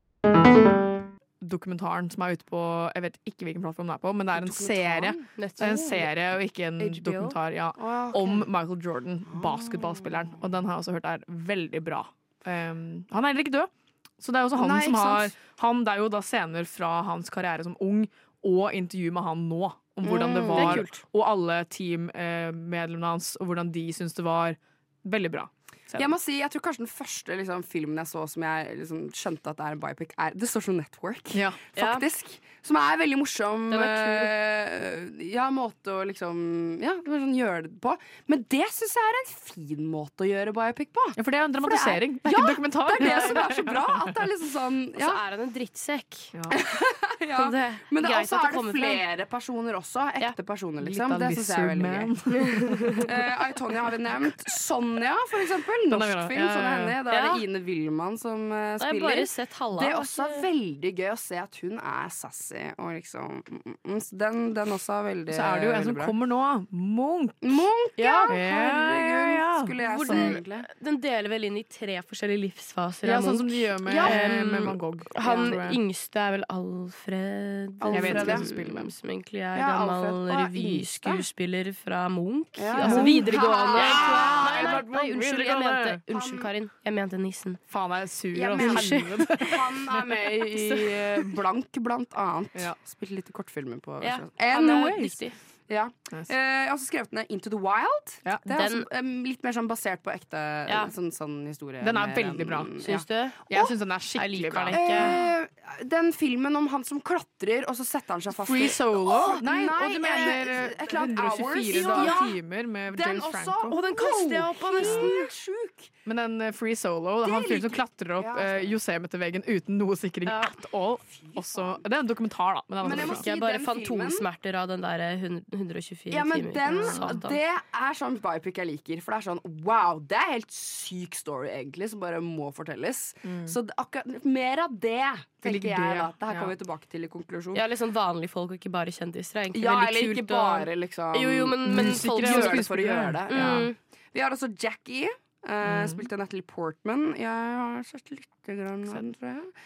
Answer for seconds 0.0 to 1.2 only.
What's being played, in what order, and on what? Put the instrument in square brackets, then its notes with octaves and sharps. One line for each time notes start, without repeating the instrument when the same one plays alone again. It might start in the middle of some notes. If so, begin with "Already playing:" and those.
[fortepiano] G#3
E3
B3
A3
G3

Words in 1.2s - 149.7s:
Dokumentaren som er ute på Jeg vet ikke hvilken plattform den er på, men det er en serie. Det er en serie og ikke en HBO? dokumentar ja, oh, okay. om Michael Jordan, basketballspilleren. Og den har jeg også hørt er veldig bra. Um, han er heller ikke død, så det er også han Nei, som har han, Det er jo da scener fra hans karriere som ung og intervju med han nå. Om hvordan det Mm, var, det er og alle teammedlemmene hans, og hvordan de syns det var. Veldig bra. Jeg må si, jeg tror kanskje den første liksom, filmen jeg så som jeg liksom, skjønte at det er en biopic, er The Social Network. Ja. Faktisk. Som er veldig morsom. Den eh, ja, måte å liksom Ja, sånn gjøre det på. Men det syns jeg er en fin måte å gjøre biopic på. Ja, for det er en For dramatisering. Det er ja, ikke en dokumentar. Det er det som er så bra. At det er liksom sånn Og så er han en drittsekk. ja. ja. det, Men det, også er det flere fra. personer også. Ekte personer, liksom. Litt Det syns jeg er veldig gøy. uh, Aitonia har vi nevnt. Sonja, for eksempel. Er Norsk bra. film. Ja, Sånn ja, er henne. Da er Ja. det Ine Willmann som uh, spiller. Det er også veldig gøy å se at hun er sassy. Og liksom mm, mm, Den, den også er veldig Så er det jo en som kommer nå. Munch. Munch, ja! Ja, Herregud. Skulle jeg Hvor den, egentlig. den deler vel inn i tre forskjellige livsfaser. Ja, sånn som de gjør med, Ja. med Van Gogh. Han Ja, yngste er vel Alfred. Jeg vet ikke hvem som spiller hvem. Som egentlig er Ja, gammel revyskuespiller fra Munch. Ja. Altså videregående. Nei, nei, nei, unnskyld, jeg mente, unnskyld, Karin. Jeg mente nissen. Faen, jeg er sur. Jeg mener- Han er med i Blank, blant annet. Ja. Spilte litt i kortfilmer på Ja, han er Anyways. Ja. Nice. Eh, jeg har også skrevet ned Into the Wild. Ja. Det er Den- også, em, litt mer sånn basert på ekte Ja. sånn, sånn historie. Den er veldig bra. Ja. Syns du? Jeg syns den er skikkelig bra. den ikke. Eh, den filmen om han som klatrer, og så setter han seg fast Free Solo? Oh, nei, nei, og du mener eh, et eller annet 124 Hours. Ja. timer med Den James også. Franco. Og den kaster jeg opp av nesten. Helt sjuk. Men den eh, Free Solo, det han fyren som klatrer opp Ja. eh, Yosemite-veggen uten noe sikring Ja. at all. Også, det er en dokumentar, da. Men, Men jeg må si- jeg bare den filmen- fantomsmerter av den der 124 Ja, men timer. den, det er sånn biopic jeg liker. For det er sånn wow, det er helt syk story, egentlig, som bare må fortelles. Så akkurat, mer av det, tenker jeg. da Det her ja. kommer vi tilbake til i konklusjon. Ja, litt sånn vanlige folk og ikke bare kjendiser. Er Ja, eller kult ikke bare liksom Jo, jo, men, men folk gjør det for å gjøre det. Ja. Mm. Vi har også Jackie. Uh, Spilte Natalie Portman. Jeg har sett litt grann av den, tror jeg.